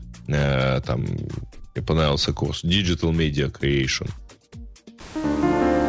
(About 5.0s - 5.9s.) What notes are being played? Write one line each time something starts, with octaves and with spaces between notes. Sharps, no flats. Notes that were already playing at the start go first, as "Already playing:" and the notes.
D#4
D2 D4
D#4
D3 F3 F4
D4
D2 C4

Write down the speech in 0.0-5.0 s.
э, там мне понравился курс Digital Media Creation.